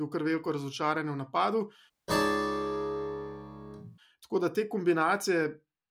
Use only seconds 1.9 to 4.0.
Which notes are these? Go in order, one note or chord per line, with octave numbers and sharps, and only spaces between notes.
C#2 C#3 D#4 G#4 D5 A5